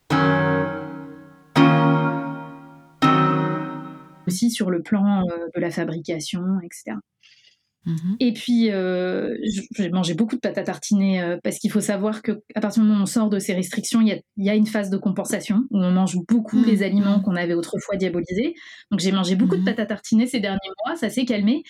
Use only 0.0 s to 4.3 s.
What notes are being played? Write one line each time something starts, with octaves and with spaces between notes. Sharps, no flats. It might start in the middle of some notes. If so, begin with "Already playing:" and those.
F#2 D#3 F#3 C#4
D#3 A#3 C#4 F4
D#3 F#3 C4 D#4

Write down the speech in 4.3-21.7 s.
aussi sur le plan de la fabrication, etc. Mhm. Et puis, euh, j'ai mangé beaucoup de pâtes à tartiner euh, parce qu'il faut savoir que à partir du moment où on sort de ces restrictions, il y a, y a, une phase de compensation où on mange beaucoup mhm. les aliments qu'on avait autrefois diabolisés. Donc, j'ai mangé beaucoup de mhm. pâtes à tartiner ces derniers mois, ça s'est calmé.